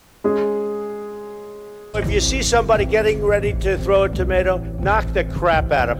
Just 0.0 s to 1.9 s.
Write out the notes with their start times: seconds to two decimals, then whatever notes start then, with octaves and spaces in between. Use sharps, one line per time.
0.24 G#3 C#4 G#4